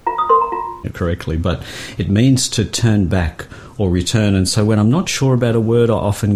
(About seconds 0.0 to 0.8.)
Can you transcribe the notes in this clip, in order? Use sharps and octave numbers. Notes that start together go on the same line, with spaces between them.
F4 A#5
D#6
A#4 C6
A#5
F4 A#5